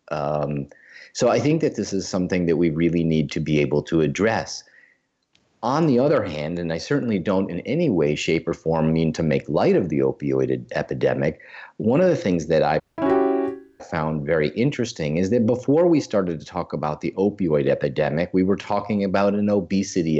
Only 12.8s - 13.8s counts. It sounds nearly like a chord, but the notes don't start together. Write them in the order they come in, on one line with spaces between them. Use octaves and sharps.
E4 C#4 F#4 G4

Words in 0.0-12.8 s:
Um, so I think that this is something that we really need to be able to address. On the other hand, and I certainly don't in any way, shape, or form mean to make light of the opioid epidemic, one of the things that I